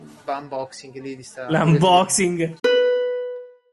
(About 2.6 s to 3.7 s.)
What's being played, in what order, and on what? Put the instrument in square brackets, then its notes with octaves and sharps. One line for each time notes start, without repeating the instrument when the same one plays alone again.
[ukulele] B4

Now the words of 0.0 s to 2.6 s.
l'unboxing lì di sta L'unboxing.